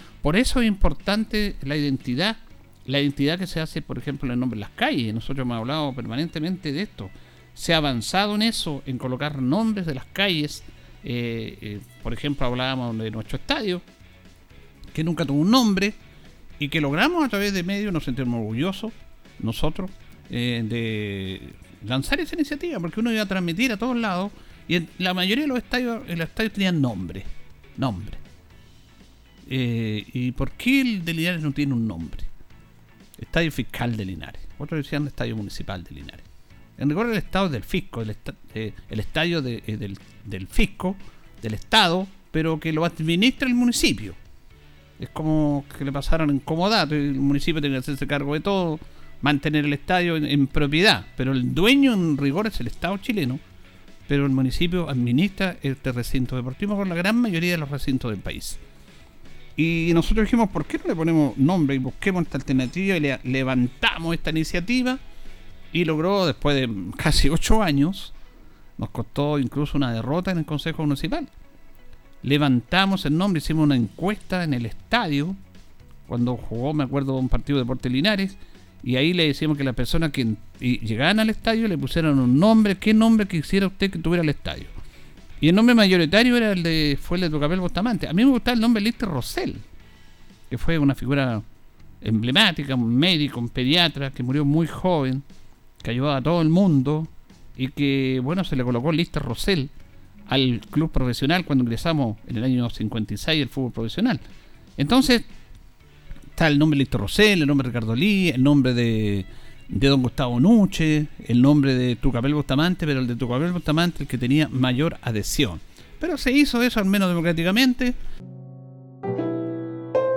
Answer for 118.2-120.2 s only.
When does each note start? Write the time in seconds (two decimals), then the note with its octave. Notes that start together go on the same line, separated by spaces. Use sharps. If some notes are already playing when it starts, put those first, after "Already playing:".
Already playing: C3 F#3
119.03 F#3 G4
119.07 B2
119.18 E4
119.95 C5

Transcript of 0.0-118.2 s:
Por eso es importante la identidad, la identidad que se hace, por ejemplo, en el nombre de las calles. Nosotros hemos hablado permanentemente de esto. Se ha avanzado en eso, en colocar nombres de las calles. Eh, eh, por ejemplo, hablábamos de nuestro estadio, que nunca tuvo un nombre y que logramos a través de medios, nos sentimos orgullosos, nosotros, eh, de lanzar esa iniciativa, porque uno iba a transmitir a todos lados y en la mayoría de los estadios, los estadios tenían nombre, nombre. ¿Y por qué el de Linares no tiene un nombre? Estadio Fiscal de Linares. Otros decían Estadio Municipal de Linares. En rigor el Estado es del fisco, el, esta- eh, el estadio eh, del, fisco, del Estado, pero que lo administra el municipio. Es como que le pasaron en comodato el municipio tiene que hacerse cargo de todo, mantener el estadio en, propiedad. Pero el dueño en rigor es el Estado chileno, pero el municipio administra este recinto deportivo con la gran mayoría de los recintos del país. Y nosotros dijimos, ¿por qué no le ponemos nombre y busquemos esta alternativa y le- levantamos esta iniciativa? Y logró, después de casi ocho años, nos costó incluso una derrota en el Consejo Municipal. Levantamos el nombre, hicimos una encuesta en el estadio, cuando jugó, me acuerdo, un partido de Deportes Linares, y ahí le decíamos que las personas que llegaban al estadio le pusieron un nombre, qué nombre quisiera usted que tuviera el estadio. Y el nombre mayoritario era el de, fue el de Tucapel Bustamante. A mí me gustaba el nombre Lister Rosell, que fue una figura emblemática, un médico, un pediatra, que murió muy joven, que ayudaba a todo el mundo, y que, bueno, se le colocó Lister Rosell al club profesional cuando ingresamos en el año 56 al fútbol profesional. Entonces, está el nombre de Listo Rosell, el nombre de Ricardo Lee, el nombre de, de Don Gustavo Nuche, el nombre de Tucapel Bustamante, pero el de Tucapel Bustamante el que tenía mayor adhesión. Pero se hizo eso al menos democráticamente